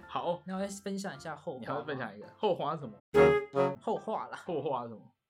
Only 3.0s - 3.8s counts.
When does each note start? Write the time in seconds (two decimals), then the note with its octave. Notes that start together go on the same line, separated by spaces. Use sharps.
3.14 D#2 C#3 F#3 G#4
3.55 C#3 F#3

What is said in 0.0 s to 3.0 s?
好，那我再分享一下后话，你还会分享一个后话什么？